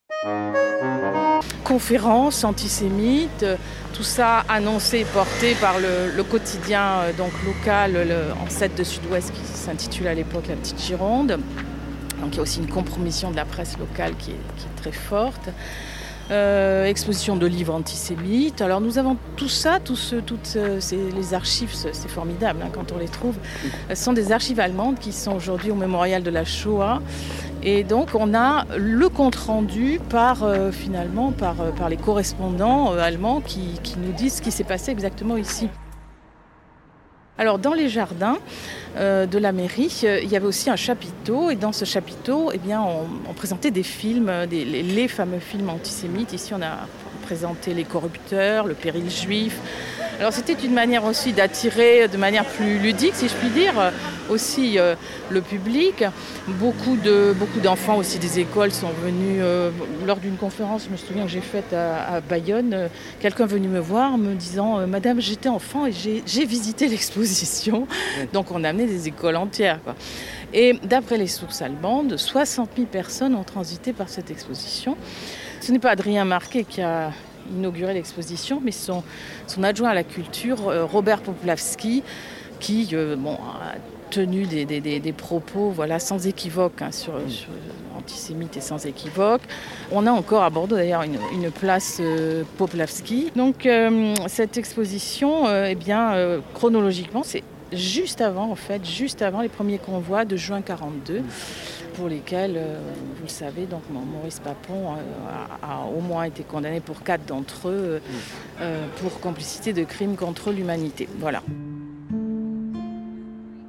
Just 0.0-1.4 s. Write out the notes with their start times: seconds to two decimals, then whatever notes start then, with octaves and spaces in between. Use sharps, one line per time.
0.10 D#5
0.24 G#2
0.54 C#5
0.81 C3
1.00 G2
1.13 D#4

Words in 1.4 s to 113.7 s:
conférences antisémites, tout ça annoncé et porté par le, quotidien local en 7 de Sud-Ouest qui s'intitule à l'époque La Petite Gironde. Donc il y a aussi une compromission de la presse locale qui est très forte. Euh, exposition de livres antisémites. Alors nous avons tout ça, tout ce, toutes ces, les archives, c'est formidable hein, quand on les trouve. Ce sont des archives allemandes qui sont aujourd'hui au mémorial de la Shoah. Et donc on a le compte rendu par euh, finalement par, euh, les correspondants allemands qui nous disent ce qui s'est passé exactement ici. Alors dans les jardins euh, de la mairie, euh, il y avait aussi un chapiteau et dans ce chapiteau, eh bien, on, présentait des films, les, fameux films antisémites. Ici, on a présenté Les Corrupteurs, Le Péril Juif, alors c'était une manière aussi d'attirer de manière plus ludique, si je puis dire, aussi euh, le public. Beaucoup de beaucoup d'enfants aussi des écoles sont venus euh, lors d'une conférence, je me souviens que j'ai faite à, Bayonne. Euh, quelqu'un est venu me voir me disant Madame, j'étais enfant et j'ai visité l'exposition. Donc on a amené des écoles entières. Et d'après les sources allemandes, 60 000 personnes ont transité par cette exposition. Ce n'est pas Adrien Marquet qui a inauguré l'exposition, mais son, son adjoint à la culture, euh, Robert Poplavski, qui euh, bon, a tenu des, des, des, propos voilà, sans équivoque hein, sur, sur, antisémite et sans équivoque. On a encore à Bordeaux d'ailleurs une, une, place euh, Poplavski. Donc cette exposition, eh bien, chronologiquement, c'est juste avant, en fait, juste avant les premiers convois de juin 42 pour lesquels, euh, vous le savez, donc Maurice Papon euh, a, au moins été condamné pour quatre d'entre eux euh, pour complicité de crimes contre l'humanité. Voilà.